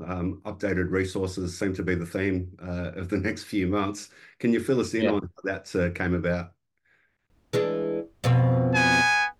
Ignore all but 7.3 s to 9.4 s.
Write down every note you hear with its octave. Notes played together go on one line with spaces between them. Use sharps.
E3 G#3 D4
F2 B2 C4
B3 G#5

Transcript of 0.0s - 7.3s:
Um, updated resources seem to be the theme uh, of the next few months. Can you fill us in on how that uh, came about?